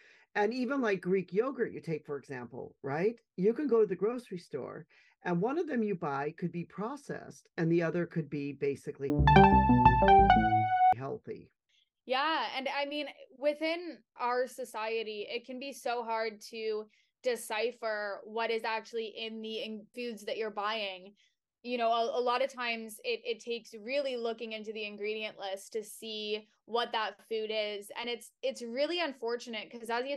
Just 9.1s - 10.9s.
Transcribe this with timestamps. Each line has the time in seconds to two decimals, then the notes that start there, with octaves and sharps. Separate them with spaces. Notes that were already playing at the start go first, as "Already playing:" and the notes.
Already playing: D3
9.19 C2
9.27 A5
9.36 G3 G5
9.44 A5
9.52 C2
9.69 B2
9.85 A1 A5
10.02 G3
10.08 G5
10.19 A1
10.30 F#5
10.36 A2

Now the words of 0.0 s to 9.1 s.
and even like Greek yogurt, you take, for example, right? You can go to the grocery store and one of them you buy could be processed and the other could be basically